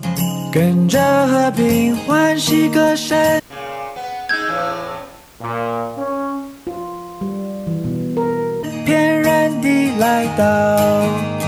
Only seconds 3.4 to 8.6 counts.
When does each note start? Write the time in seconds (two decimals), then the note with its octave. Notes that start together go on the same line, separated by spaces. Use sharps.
3.50 A#2 C#3
3.96 B3 F#5
4.29 G#3 D#4 E6 G6 G#6
4.48 E2 A2 C#4
5.41 A#2
5.96 C#4
6.67 F4
7.21 G3
7.67 E3
7.85 B2
8.17 A#4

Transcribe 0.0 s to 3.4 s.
跟着和平欢喜歌声，